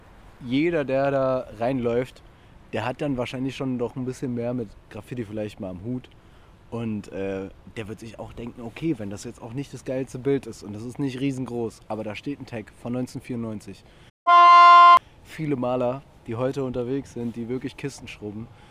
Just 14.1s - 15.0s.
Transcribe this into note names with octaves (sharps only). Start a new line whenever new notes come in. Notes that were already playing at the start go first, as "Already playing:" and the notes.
F5 C6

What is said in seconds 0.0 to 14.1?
jeder, der da reinläuft, der hat dann wahrscheinlich schon doch ein bisschen mehr mit Graffiti vielleicht mal am Hut. Und äh, der wird sich auch denken, okay, wenn das jetzt auch nicht das geilste Bild ist und das ist nicht riesengroß, aber da steht ein Tag von 1994.